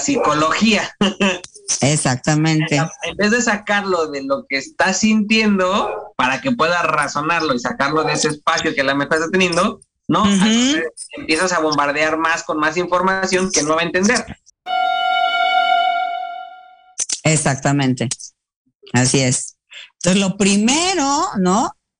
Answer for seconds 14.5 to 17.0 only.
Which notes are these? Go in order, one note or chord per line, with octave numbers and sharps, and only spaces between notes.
F5 F#5